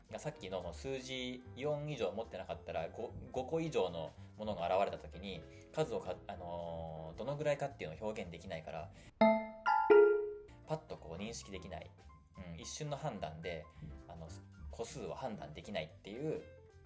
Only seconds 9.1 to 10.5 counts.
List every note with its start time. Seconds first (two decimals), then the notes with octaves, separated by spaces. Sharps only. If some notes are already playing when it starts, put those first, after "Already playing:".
9.21 A3 E5 A5 C7
9.66 G#5 A5 B5 F6
9.90 F4 G#4 A4 A#5 F6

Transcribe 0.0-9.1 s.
さっきのその数字4以上持ってなかったら 5, 5個以上のものが現れた時に数をか、あのー、どのぐらいかっていうのを表現できないから